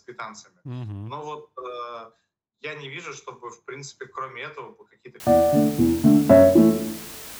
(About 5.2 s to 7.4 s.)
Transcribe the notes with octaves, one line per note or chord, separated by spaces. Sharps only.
E2 D5 F#5
D3 A3
E2
D3 A3
F#2 C#5 E5
E3 A3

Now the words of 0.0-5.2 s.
квитанциями. Mm-hmm. Но вот я не вижу, чтобы, в принципе, кроме этого, какие-то